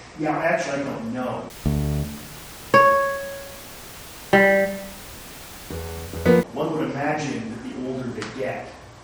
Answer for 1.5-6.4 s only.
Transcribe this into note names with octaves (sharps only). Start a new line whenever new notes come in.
D2
C#5
G3
E2
E2
F3 A#3 B3